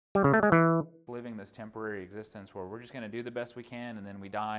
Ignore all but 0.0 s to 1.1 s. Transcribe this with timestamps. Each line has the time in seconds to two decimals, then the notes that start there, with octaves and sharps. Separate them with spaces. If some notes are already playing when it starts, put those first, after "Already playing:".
0.15 G3
0.24 C#3
0.34 A3
0.43 G#3
0.52 E3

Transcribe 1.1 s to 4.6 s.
living this temporary existence where we're just going to do the best we can and then we die